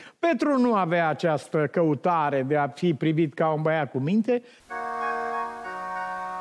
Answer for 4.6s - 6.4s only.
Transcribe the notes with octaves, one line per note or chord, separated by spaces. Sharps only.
A#3 D#4 F#4 C#5 F#5
G#5 C#6
G#5 C#6
F#3 D#4 F#4 F#5 A#5
F#5 A#5